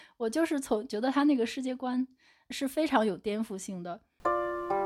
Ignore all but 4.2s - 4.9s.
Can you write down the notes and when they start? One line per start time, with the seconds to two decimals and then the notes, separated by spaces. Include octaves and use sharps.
4.25 F4 D5
4.70 G3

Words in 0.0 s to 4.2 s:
我就是从觉得他那个世界观是非常有颠覆性的。